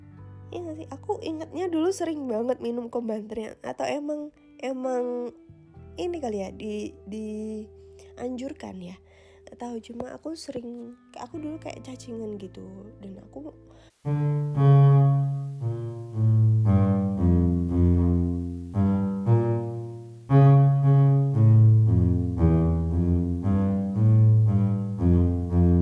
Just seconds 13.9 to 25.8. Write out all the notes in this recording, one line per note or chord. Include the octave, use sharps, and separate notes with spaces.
D3
C#3
A#2
A2
G2
F2
F2
G2
A#2
C#3
C#3
A2
F2
E2
F2
G2
A2
G2
F2
F2